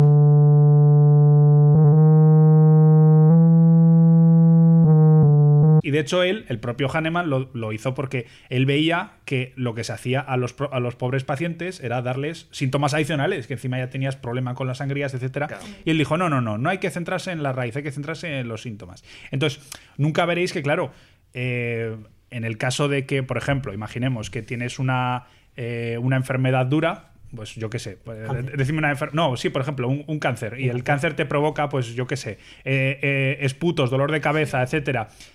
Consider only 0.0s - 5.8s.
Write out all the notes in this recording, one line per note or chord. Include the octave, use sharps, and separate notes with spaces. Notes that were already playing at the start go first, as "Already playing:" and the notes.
Already playing: D3
D#3
D3
D#3
E3
D#3
D3
D#3